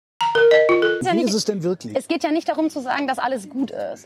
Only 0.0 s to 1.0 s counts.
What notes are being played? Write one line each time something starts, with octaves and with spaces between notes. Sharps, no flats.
A#5
A#4
D#5
F4
A4